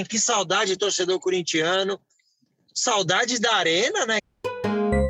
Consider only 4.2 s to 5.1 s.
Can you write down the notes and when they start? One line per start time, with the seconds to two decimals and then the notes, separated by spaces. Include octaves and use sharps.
4.44 B4
4.64 G#3 A#3 D#4
4.92 C#2 C5 B6